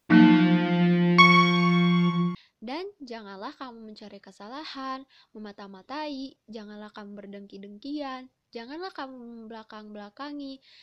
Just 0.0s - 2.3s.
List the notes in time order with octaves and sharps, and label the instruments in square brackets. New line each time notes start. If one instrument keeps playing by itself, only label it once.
[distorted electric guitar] F3 A5 [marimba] F#3 A#3 D#4
[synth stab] C#6